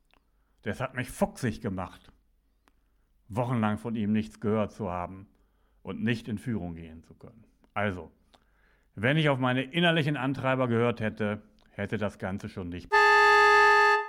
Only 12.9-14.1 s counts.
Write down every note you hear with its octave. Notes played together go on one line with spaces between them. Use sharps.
G#4 A5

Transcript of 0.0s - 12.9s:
Das hat mich fuchsig gemacht, wochenlang von ihm nichts gehört zu haben und nicht in Führung gehen zu können. Also, Wenn ich auf meine innerlichen Antreiber gehört hätte, hätte das Ganze schon nicht